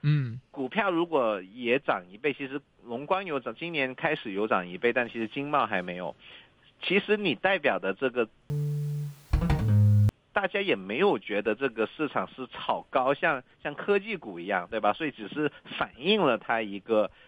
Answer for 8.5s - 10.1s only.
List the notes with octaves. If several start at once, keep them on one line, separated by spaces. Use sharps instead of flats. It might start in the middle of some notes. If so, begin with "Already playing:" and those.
Already playing: D3
D#3
E3
D#3
A2
G#2